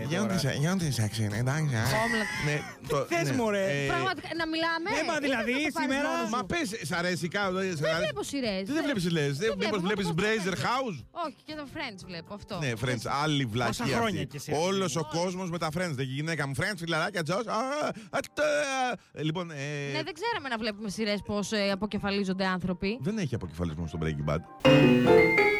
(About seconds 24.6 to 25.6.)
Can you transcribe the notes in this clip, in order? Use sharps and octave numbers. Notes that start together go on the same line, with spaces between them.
C2 D3 C5 D#7 F7
B2
E3 F3 F4 A4
C7
G#4 C#7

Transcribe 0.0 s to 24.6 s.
Γιόντι τώρα. σε- γιόντι σε αξίνε, εντάξει. α. Homeland. Ναι, το- θες, ναι, μωρέ. ε, Πραγματικά, να μιλάμε. Ε, μα ή δηλαδή, να το πάρεις σήμερα- μόνος Μα σου. πες, σ' αρέσει κάπου. Δεν βλέπω σειρές. Τι δεν βλέπεις, λε. Δεν βλέπω, βλέπεις μόνο Brazer το House; Όχι, και το Friends βλέπω αυτό. Ναι, Friends, άλλη βλακία. Πόσα χρόνια κι εσύ, Όλος αυτή. ο κόσμος με τα Friends. Δεν και η γυναίκα μου. Friends, φιλαράκια, Τζος. Λοιπόν, ε, Ναι, δεν ξέραμε να βλέπουμε σειρές πώς αποκεφαλίζονται άνθρωποι. δεν έχει αποκεφαλισμό στο Breaking Bad.